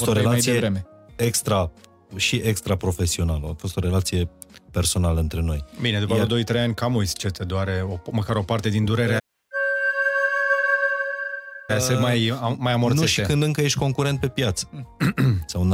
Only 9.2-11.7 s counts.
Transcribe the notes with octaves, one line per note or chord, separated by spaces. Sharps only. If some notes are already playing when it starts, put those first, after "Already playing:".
C#5 G6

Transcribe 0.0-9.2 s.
o vorbeai mai relație devreme. extra și extra profesională. A fost o relație personală între noi. Bine, după Iar- vreo 2-3 ani cam uiți ce te doare, o, măcar o parte din durerea